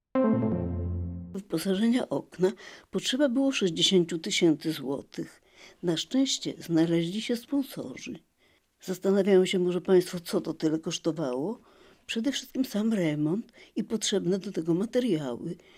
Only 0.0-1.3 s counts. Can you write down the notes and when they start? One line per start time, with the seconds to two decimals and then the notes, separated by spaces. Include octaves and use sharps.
0.15 C4
0.24 A3
0.33 A#2
0.42 A2
0.52 F2